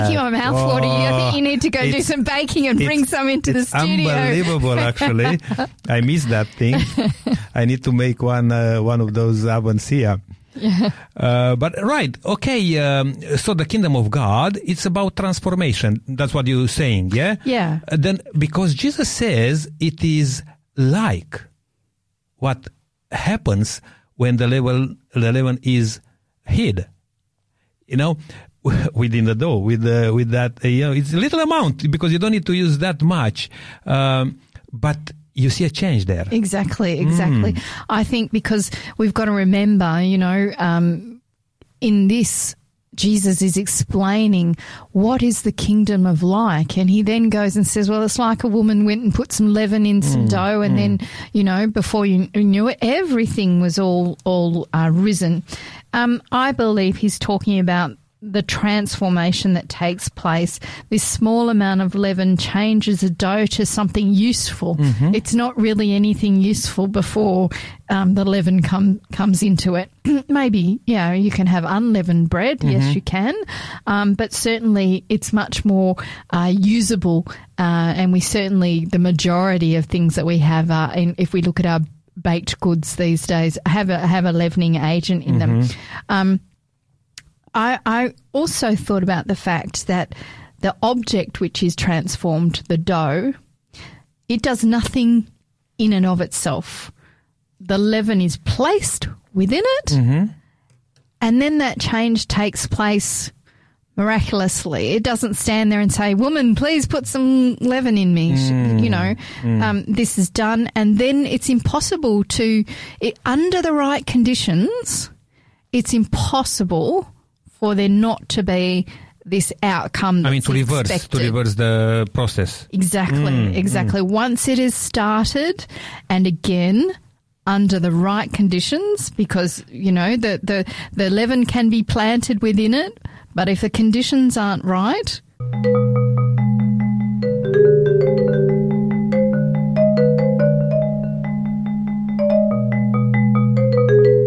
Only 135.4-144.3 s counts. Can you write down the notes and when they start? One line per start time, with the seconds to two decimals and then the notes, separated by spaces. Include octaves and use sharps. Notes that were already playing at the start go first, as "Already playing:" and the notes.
Already playing: B2
135.53 G#3
135.64 B4
135.75 B2
135.96 B2
136.17 B2
136.38 G#3
136.59 G#3
136.80 G#3
137.01 G#3
137.23 D3 B4
137.43 D3 G4
137.54 G#4
137.65 D3
137.86 D3 G4
138.01 C5
138.07 G#3
138.18 B4
138.28 D3
138.33 G4
138.49 G#3
138.71 G#3
138.91 G#3
139.12 G#3 C5
139.33 D3
139.55 G#3
139.76 G#3 D#5
139.97 D3 B4
140.18 G#3 C5
140.40 D3 D5
140.60 D3
140.71 D#5
140.82 G#3
141.03 D3
141.24 G#3
141.46 G#3
141.66 G#3
141.87 G#3
142.09 G#3
142.19 D5
142.30 G#3 D#5
142.51 B2
142.72 G#3
142.94 B2
143.14 G#3
143.36 B2
143.57 B2 C5
143.73 B2 B4
143.89 G#4
143.99 B2
144.05 B4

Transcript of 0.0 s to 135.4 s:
making my mouth water. I think you need to go do Oh, some baking and bring some into the studio. Unbelievable, actually. I miss that thing. I need to make one uh, one of those ovens here. Uh, but right, okay. Um, so the kingdom of God, it's about transformation. That's what you're saying, yeah. Yeah. Uh, then, because Jesus says it is like what happens when the level the leaven is hid. You know, within the dough, with the with that, uh, you know, it's a little amount because you don't need to use that much, um, but you see a change there. Exactly, exactly. Hmm. I think because we've got to remember, you know, um, in this, Jesus is explaining what is the kingdom of like. And he then goes and says, well, it's like a woman went and put some leaven in some Hmm. dough. And then, you know, before you knew it, everything was all, all uh, risen. Um, I believe he's talking about the transformation that takes place. This small amount of leaven changes a dough to something useful. It's not really anything useful before um, the leaven come, comes into it. Maybe, yeah, you can have unleavened bread. Yes, you can. Um, but certainly it's much more uh, usable. Uh, and we certainly, the majority of things that we have, are in, if we look at our baked goods these days, have a, have a leavening agent in them. Um, I, I also thought about the fact that the object which is transformed, the dough, it does nothing in and of itself. The leaven is placed within it, mm-hmm. and then that change takes place miraculously. It doesn't stand there and say, "Woman, please put some leaven in me." Sh- mm. You know, mm. um, this is done, and then it's impossible to, it, under the right conditions, it's impossible for there not to be this outcome. I mean, to reverse, to reverse the process. Exactly, exactly. Once it is started, and again under the right conditions, because you know the the the leaven can be planted within it, but if the conditions aren't right,